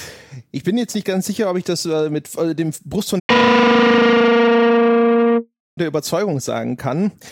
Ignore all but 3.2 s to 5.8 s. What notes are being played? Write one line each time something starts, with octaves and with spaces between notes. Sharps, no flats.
A#3 B4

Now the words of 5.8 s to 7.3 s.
der Überzeugung sagen kann.